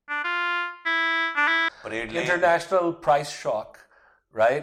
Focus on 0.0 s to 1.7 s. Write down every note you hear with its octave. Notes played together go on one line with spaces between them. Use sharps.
D4
F4
E4
D4
E4